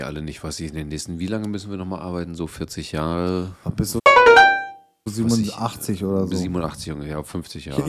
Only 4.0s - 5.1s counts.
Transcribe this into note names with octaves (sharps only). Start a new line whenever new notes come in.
C#5
B4
A#4
G5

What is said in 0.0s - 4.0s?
ja alle nicht, was ich in den nächsten, wie lange müssen wir nochmal arbeiten? So 40 Jahre? Bis so